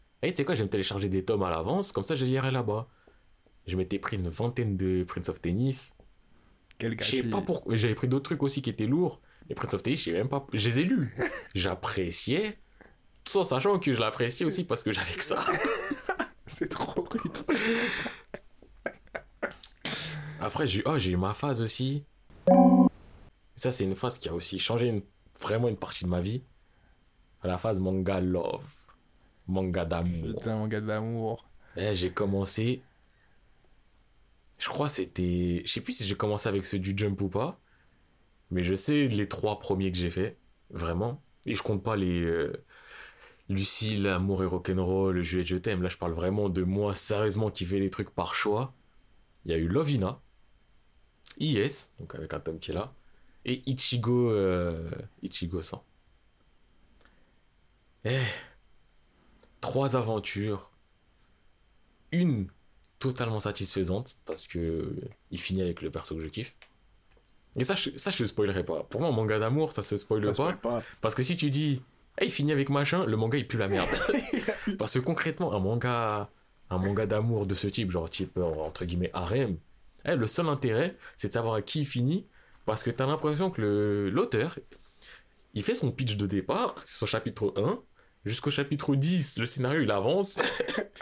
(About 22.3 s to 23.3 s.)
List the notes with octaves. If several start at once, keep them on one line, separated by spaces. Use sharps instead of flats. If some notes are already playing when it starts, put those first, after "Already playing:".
F#3 B3 C4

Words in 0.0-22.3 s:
hey, tu sais quoi, je vais me télécharger des tomes à l'avance, comme ça je lirai là-bas. Je m'étais pris une vingtaine de Prince of Tennis. Quel Je gâchis. sais pas pourquoi. J'avais pris d'autres trucs aussi qui étaient lourds. Les Prince of Tennis, je sais même pas. Je les ai lus. J'appréciais. Tout en sachant que je l'appréciais aussi parce que j'avais que ça. C'est trop rude. Après, j'ai oh, j'ai eu ma phase aussi.